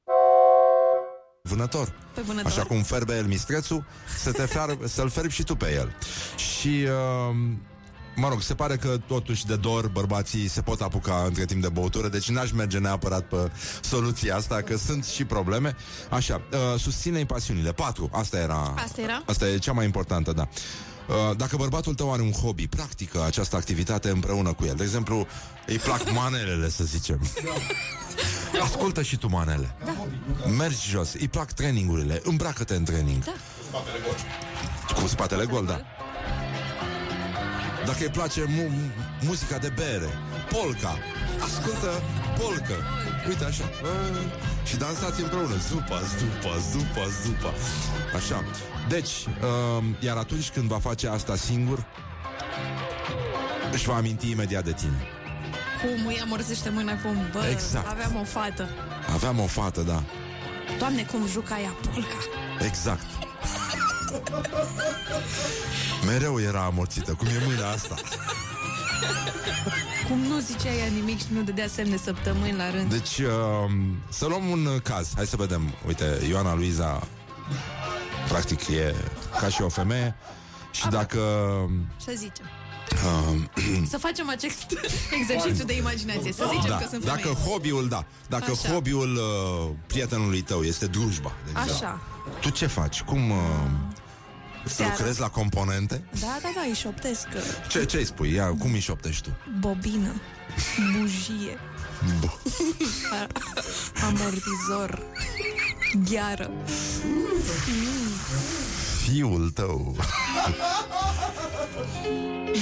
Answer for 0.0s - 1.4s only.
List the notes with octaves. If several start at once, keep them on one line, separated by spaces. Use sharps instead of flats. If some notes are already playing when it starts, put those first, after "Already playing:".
F#4 C5 E5 F#5